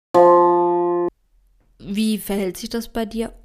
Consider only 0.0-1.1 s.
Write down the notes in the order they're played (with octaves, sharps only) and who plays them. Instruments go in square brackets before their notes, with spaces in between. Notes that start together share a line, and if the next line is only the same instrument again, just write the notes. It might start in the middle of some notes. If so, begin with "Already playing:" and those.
[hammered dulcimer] F3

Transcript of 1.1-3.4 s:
wie verhält sich das bei dir?